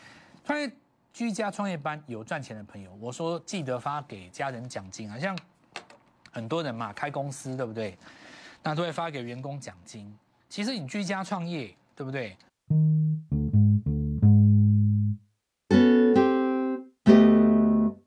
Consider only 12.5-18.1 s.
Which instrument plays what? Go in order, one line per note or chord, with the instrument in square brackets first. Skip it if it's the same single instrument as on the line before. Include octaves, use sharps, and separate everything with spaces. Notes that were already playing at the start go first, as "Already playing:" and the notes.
[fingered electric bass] D#3
D2
G#2
D2
G#2
[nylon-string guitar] B3 C#4 F#4 A4
C4 G4
D2 A3 B3 G4 D#5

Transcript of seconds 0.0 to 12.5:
创业居家创业班有赚钱的朋友，我说记得发给家人奖金啊，像很多人嘛开公司对不对？那都会发给员工奖金。其实你居家创业对不对？